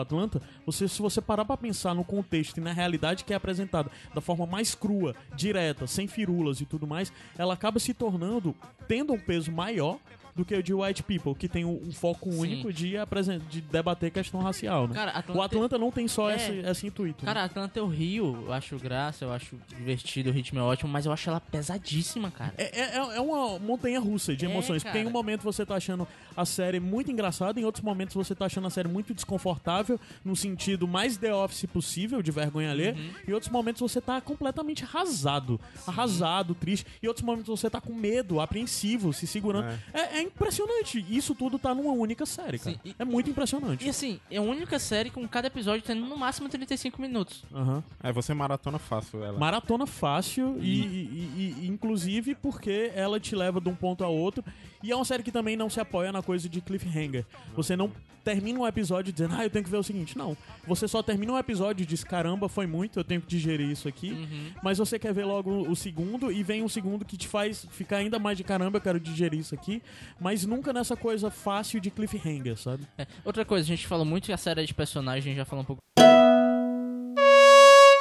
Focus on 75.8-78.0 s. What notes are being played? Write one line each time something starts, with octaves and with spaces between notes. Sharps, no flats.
B3 E5
C#5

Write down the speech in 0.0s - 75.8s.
Atlanta, você, se você parar para pensar no contexto e na realidade que é apresentada da forma mais crua, direta, sem firulas e tudo mais, ela acaba se tornando, tendo um peso maior do que o de White People, que tem um, foco Sim. único de, de debater questão racial, né? Cara, Atlanta o Atlanta não tem só é... esse, esse intuito. Cara, né? Atlanta eu rio, eu acho graça, eu acho divertido, o ritmo é ótimo, mas eu acho ela pesadíssima, cara. É, é, é uma montanha russa de é, emoções, porque em um momento você tá achando a série muito engraçada, em outros momentos você tá achando a série muito desconfortável, no sentido mais The Office possível, de vergonha ler, uhum. e em outros momentos você tá completamente arrasado, Sim. arrasado, triste, e em outros momentos você tá com medo, apreensivo, se segurando. É, é, é impressionante. Isso tudo tá numa única série, cara. E, é muito impressionante. E assim, é a única série com cada episódio tendo no máximo 35 minutos. Uhum. É, você maratona fácil ela. Maratona fácil e, e, e, inclusive porque ela te leva de um ponto a outro. E é uma série que também não se apoia na coisa de cliffhanger. Você não termina um episódio dizendo, ah, eu tenho que ver o seguinte. Não. Você só termina um episódio e diz, caramba, foi muito, eu tenho que digerir isso aqui. Uhum. Mas você quer ver logo o segundo e vem um segundo que te faz ficar ainda mais de caramba, eu quero digerir isso aqui mas nunca nessa coisa fácil de cliffhanger, sabe? É. Outra coisa, a gente falou muito a série é de personagens, já falou um pouco